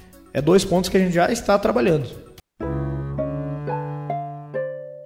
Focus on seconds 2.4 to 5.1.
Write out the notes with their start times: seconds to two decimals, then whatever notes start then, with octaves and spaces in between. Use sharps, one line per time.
2.60 C#2 C#3 E4 B4
3.18 D3 C#4 D#5
3.67 B4 G#5 A5
4.10 F5
4.54 C5 D5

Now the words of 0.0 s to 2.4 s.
é dois pontos que a gente já está trabalhando.